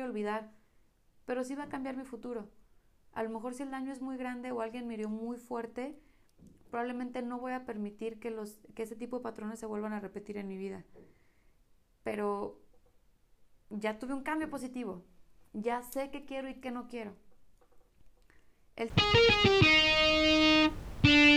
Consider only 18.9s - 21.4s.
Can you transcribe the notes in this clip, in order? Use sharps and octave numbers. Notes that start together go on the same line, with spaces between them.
G#4
A#4
G#4
G4
D#4
D4